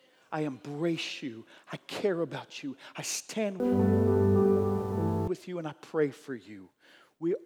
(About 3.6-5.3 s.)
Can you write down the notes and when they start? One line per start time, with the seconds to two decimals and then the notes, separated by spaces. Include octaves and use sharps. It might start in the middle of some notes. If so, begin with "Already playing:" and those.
Already playing: G3 B3 B4
3.72 G2
3.79 A3 A4
3.93 G3
4.07 G4
4.14 G2
4.23 A4
4.35 G2 G4
4.56 G3
4.63 G4
4.78 G2
4.91 A3 A4
4.98 E3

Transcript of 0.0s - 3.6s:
I embrace you. I care about you. I stand